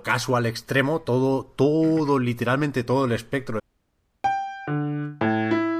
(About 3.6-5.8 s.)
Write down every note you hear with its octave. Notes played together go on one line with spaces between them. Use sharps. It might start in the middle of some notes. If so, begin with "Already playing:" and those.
G5
D3
A2
E4